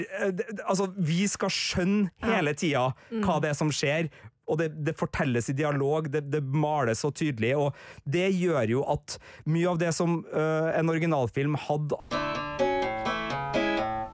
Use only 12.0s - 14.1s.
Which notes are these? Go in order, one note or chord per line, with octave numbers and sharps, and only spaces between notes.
D3 A3 E4
D3
F#3 C#4
A2
E3 A3 E4
C#3
G#3 C#4 E4
A2